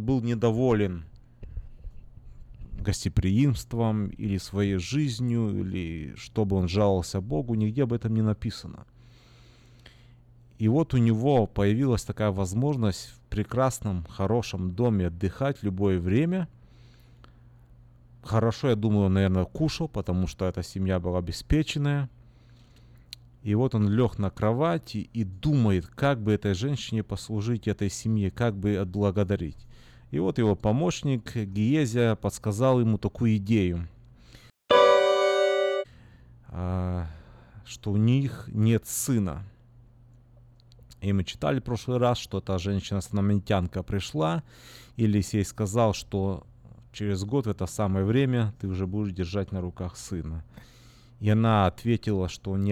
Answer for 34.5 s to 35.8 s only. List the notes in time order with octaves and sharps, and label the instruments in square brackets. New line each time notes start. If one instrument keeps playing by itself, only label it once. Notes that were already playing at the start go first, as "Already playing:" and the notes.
[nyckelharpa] G4 F#5 [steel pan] B4 [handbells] C#5 D6 [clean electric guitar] D5